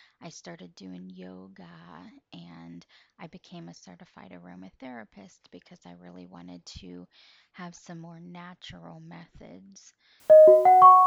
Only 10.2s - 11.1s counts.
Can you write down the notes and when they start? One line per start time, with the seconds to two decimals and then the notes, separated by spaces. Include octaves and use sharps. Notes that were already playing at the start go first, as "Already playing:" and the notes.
10.30 D#5
10.47 F#4
10.65 F#5
10.82 C#6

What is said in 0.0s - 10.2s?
I started doing yoga and I became a certified aromatherapist because I really wanted to have some more natural methods